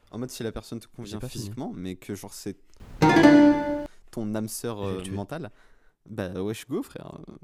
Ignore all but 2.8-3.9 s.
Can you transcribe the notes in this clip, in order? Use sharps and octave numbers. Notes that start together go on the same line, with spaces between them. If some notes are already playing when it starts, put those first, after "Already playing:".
D#3
F4
E4
D4